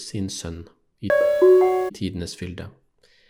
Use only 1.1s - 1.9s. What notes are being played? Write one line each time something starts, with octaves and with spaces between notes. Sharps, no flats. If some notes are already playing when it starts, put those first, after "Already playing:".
Already playing: C#5 D5
B4
F#4
F#5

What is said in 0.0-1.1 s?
sin sønn i